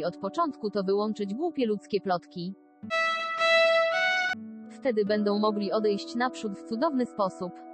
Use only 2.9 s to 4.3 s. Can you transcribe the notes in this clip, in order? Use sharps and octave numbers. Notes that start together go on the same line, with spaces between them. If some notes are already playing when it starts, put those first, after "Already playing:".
Already playing: E5
E5
F#5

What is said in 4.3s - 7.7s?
Wtedy będą mogli odejść naprzód w cudowny sposób.